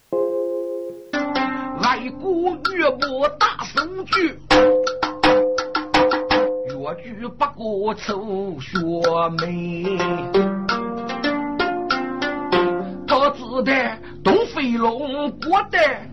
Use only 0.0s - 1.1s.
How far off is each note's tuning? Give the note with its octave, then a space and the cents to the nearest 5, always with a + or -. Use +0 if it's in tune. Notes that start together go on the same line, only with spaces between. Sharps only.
F4 -15 G#4 -20 C5 +0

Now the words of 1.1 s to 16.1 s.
外国越不大手举，越举不过丑学妹。我子的东飞龙过的